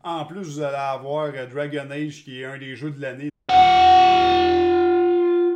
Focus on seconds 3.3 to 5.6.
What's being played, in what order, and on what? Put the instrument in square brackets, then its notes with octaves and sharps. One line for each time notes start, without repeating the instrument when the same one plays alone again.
[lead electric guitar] F4 F#5